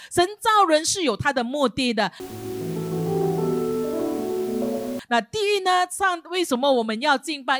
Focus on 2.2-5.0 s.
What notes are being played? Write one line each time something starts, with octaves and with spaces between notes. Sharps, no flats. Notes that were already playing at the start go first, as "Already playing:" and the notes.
Already playing: C#4 F#4
A2
G3
E3
C#4 A4
E3 F#4
E3 G4
G3 F#4
B2 A4
B2
B2
D4
E4
B2 F#4
A3
A3 A4
B2
B2 C#5
B2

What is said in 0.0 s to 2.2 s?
神造人是有他的目的的。